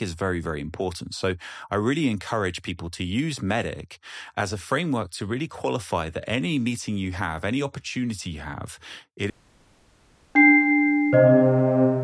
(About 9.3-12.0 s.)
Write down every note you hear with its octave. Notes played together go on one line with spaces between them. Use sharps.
D4 C7
C3 C5 D#5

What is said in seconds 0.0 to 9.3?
is very, very important. So I really encourage people to use MEDDICC as a framework to really qualify that any meeting you have, any opportunity you have, it